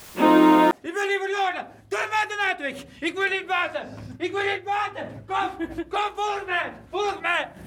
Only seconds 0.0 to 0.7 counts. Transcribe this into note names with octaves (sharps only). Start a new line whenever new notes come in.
F#3 A3 C4 D#4 F4